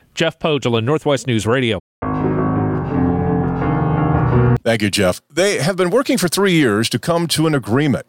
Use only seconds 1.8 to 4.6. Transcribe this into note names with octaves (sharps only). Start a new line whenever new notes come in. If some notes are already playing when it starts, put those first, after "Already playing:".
G#1
G#2 F#3
G#1
G#2 F#3
F1
F2 D3
F1
F2 D3
F1
D#2 D3
F1
D#2 D3
B1
B2 A#3